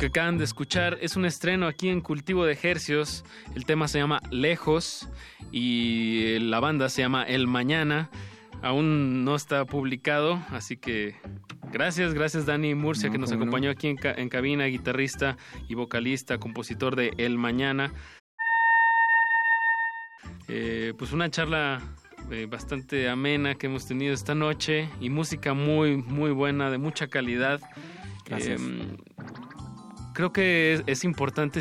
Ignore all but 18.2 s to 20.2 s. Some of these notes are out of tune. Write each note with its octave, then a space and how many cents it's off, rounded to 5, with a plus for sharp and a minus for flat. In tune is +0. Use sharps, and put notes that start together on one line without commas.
A#5 -35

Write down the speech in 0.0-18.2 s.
acaban de escuchar es un estreno aquí en Cultivo de Ejercios. El tema se llama Lejos y la banda se llama El Mañana. Aún no está publicado, así que gracias, gracias Dani Murcia No, que nos no. acompañó aquí en, ca- en cabina, guitarrista y vocalista, compositor de El Mañana.